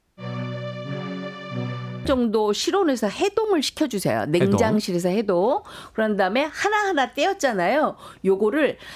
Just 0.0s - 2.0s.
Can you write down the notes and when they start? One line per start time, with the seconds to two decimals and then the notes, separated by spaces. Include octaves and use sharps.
0.16 B2 F#3 D5
0.49 D5
0.83 C#3 F#3 D5
1.49 B2 F#3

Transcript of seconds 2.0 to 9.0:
정도 실온에서 해동을 시켜주세요. 냉장실에서 해동. 그런 다음에 하나하나 떼었잖아요. 요거를